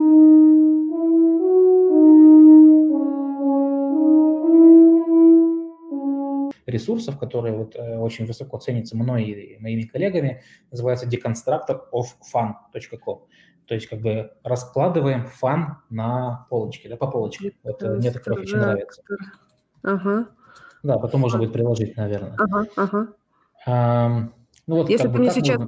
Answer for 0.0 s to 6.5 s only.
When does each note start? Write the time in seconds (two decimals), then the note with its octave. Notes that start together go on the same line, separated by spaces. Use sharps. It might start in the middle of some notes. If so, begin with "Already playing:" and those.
Already playing: D#4
0.90 E4
1.40 F#4
1.90 D#4
2.90 C#4
3.41 C#4
3.91 D#4
4.41 E4
4.91 E4
5.91 C#4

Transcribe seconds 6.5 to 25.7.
ресурсов, который вот э, очень высоко ценится мной и моими коллегами, называется deconstructoroffan.com. То есть как бы раскладываем фан на полочке, да, по полочке. Это мне так очень нравится. Ага. Да, потом можно будет приложить, наверное. Ага, ага. А, ну, вот, Если ты мне сейчас можно...